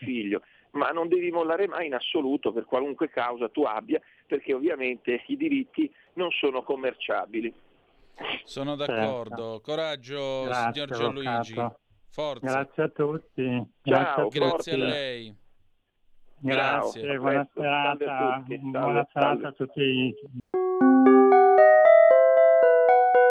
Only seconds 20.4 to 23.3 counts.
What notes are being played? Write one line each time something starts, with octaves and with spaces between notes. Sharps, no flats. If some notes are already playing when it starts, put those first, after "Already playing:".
F#4
C4
G4
F#5
D#5
E5
C5
E5
B4
F#5
B4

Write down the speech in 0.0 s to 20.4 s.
figlio, ma non devi mollare mai in assoluto per qualunque causa tu abbia, perché ovviamente i diritti non sono commerciabili. Sono d'accordo. Certo. Coraggio, Grazie, signor Gianluigi. Forza. Grazie a tutti. Ciao, Grazie, a, Grazie a lei. Grazie, Ciao, buona serata, a buona serata a tutti i